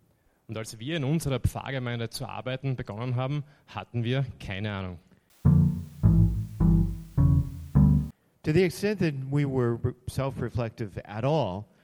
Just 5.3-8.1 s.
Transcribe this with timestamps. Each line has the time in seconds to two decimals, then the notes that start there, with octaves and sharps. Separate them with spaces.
5.45 F2 D3 F3 A#3
6.03 A1 G#2 E3
6.60 G1 G2 E3
7.18 E1 E2 C#3
7.75 D2 D3 G3 B3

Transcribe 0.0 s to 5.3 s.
Und als wir in unserer Pfarrgemeinde zu arbeiten begonnen haben, hatten wir keine Ahnung.